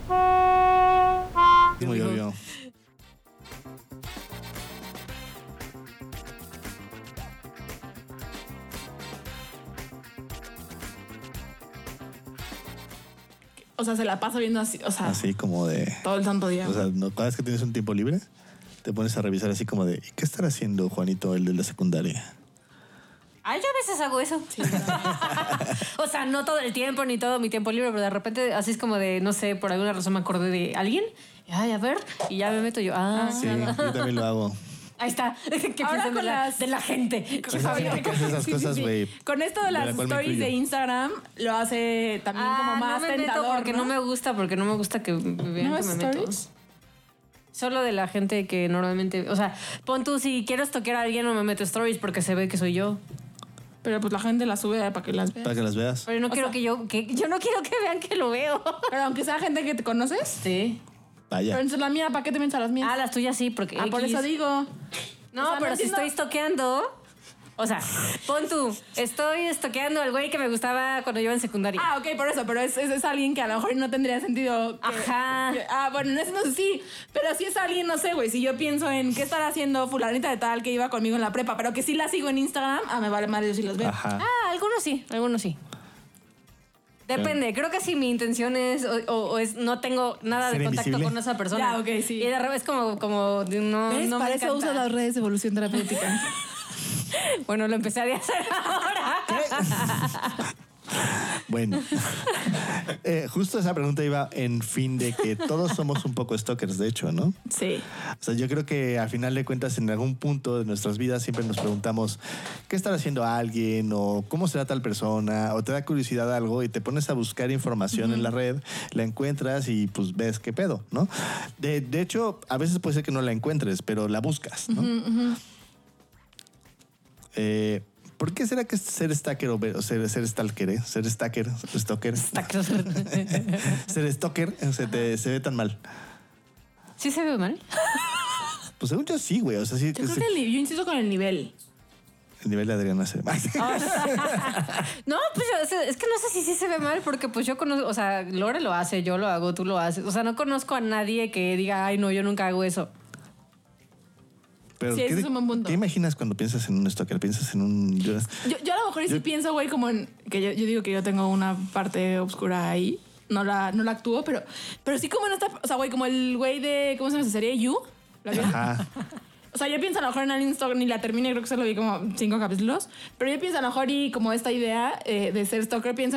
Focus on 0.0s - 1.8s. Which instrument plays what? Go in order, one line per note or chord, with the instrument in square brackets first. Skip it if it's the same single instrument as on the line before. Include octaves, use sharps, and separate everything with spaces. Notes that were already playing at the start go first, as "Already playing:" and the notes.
[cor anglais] F#4
F4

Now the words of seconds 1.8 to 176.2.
es muy digo. obvio. O sea, se la pasa viendo así, o sea, Así como de. todo el santo día. O sea, ¿no? cada vez que tienes un tiempo libre, te pones a revisar así como de, ¿y qué estará haciendo Juanito, el de la secundaria? Ay, yo a veces hago eso. o sea, no todo el tiempo ni todo mi tiempo libre, pero de repente así es como de, no sé, por alguna razón me acordé de alguien. Ay, a ver, y ya me meto yo. Ah, Sí, yo también lo hago. ahí está. ¿Qué Ahora piensan de con la, las- de la gente? Con Sí, sí, sí. Con esto de de la las stories de. Instagram, lo hace también como Ah, más no me meto tentador. porque ¿no? me gusta, porque no me gusta que me vean ¿No que me meto. stories? Solo de la gente que normalmente, o sea, pon tú si quiero toquear a alguien no me meto stories porque se ve que soy yo. Pero pues la gente las sube para que las vea. Para que las veas. Pero no O quiero sea- que yo, que yo no quiero que vean que lo veo. Pero aunque sea gente que te conoces. Sí. Vaya. Pero entonces la mía, ¿para qué te metes a las mías? Ah, las tuyas sí, porque. Ah, por eso digo. No, O sea, no pero si entiendo- estoy toqueando, O sea, pon tú, estoy estoqueando al güey que me gustaba cuando yo iba en secundaria. Ah, ok, por eso, pero es, es, es alguien que a lo mejor no tendría sentido. que- Ajá. que- ah, bueno, no, sé, no sé, sí, pero si es alguien, no sé, güey, si yo pienso en qué estará haciendo fulanita de tal que iba conmigo en la prepa, pero que sí la sigo en Instagram, ah, me vale madre yo sí los veo. Ajá. Ah, algunos sí, algunos sí. Depende, creo que si mi intención es o, o- o es no tengo nada de ¿Ser contacto invisible? con esa persona. Ya, ok, sí. Y de revés como como no, ¿Ves? no me Para eso encanta. usas las redes de evolución terapéutica. Bueno, lo empecé a hacer ahora. Bueno, Eh, justo esa pregunta iba en fin de que todos somos un poco stalkers, de hecho, ¿no? sí. O sea, yo creo que al final de cuentas, en algún punto de nuestras vidas siempre nos preguntamos qué estará haciendo alguien o cómo será tal persona o te da curiosidad algo y te pones a buscar información en la red, la encuentras y pues ves qué pedo, ¿no? De, de hecho, a veces puede ser que no la encuentres, pero la buscas, ¿no? Eh, ¿Por qué será que ser stalker o ser, ser stalker, eh? ser stalker, stalker, ser stalker eh, se, te, se ve tan mal? ¿Sí se ve mal? Pues según yo sí, güey. O sea, sí, Yo creo sí- que el, ni- yo insisto con el nivel. el nivel de Adriana se ve mal. No, pues yo- o sea, es que no sé si sí se ve mal porque pues yo conozco, o sea, Lore lo hace, yo lo hago, tú lo haces. O sea, no conozco a nadie que diga, ay, no, yo nunca hago eso. Pero Sí, ¿qué, es un buen punto. ¿Qué imaginas cuando piensas en un stalker? ¿Piensas en un...? yo- Yo, yo a lo mejor y sí Yo- pienso, güey, como en. Que yo, yo digo que yo tengo una parte oscura ahí. No la, no la actúo, pero, pero sí como en esta. O sea, güey, como el güey de. ¿Cómo se llama esa serie? You. ¿La? Ajá. O sea, yo pienso a lo mejor en Alien Stock, ni la terminé, creo que solo vi como cinco capítulos. Pero yo pienso a lo mejor y como esta idea eh, de ser stalker, pienso